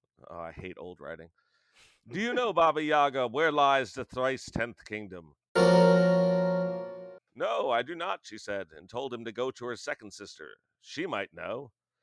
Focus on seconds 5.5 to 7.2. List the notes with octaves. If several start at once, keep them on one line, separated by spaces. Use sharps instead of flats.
F3 A#3 C#4 F#4 A#4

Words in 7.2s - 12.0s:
No, I do not, she said, and told him to go to her second sister. She might know.